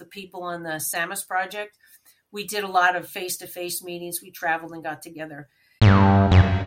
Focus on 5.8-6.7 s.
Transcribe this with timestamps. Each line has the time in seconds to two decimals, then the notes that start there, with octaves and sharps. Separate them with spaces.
5.82 A2
5.86 G2
6.31 F#2